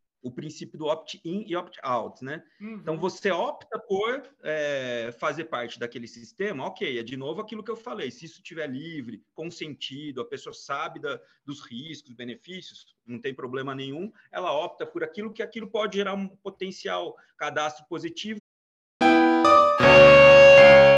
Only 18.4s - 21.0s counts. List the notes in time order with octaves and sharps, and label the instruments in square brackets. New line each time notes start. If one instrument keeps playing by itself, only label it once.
[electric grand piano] B3 E4 G5
D5 D6 D#6
[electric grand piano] D2 B2 [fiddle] C#5
[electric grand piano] C#2 C7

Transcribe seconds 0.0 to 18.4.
o princípio do opt-in e opt-out, né? Uhum. Então você opta por é, fazer parte daquele sistema, ok, é de novo aquilo que eu falei, se isso estiver livre, consentido, a pessoa sabe da, dos riscos, benefícios, não tem problema nenhum, ela opta por aquilo que aquilo pode gerar um potencial cadastro positivo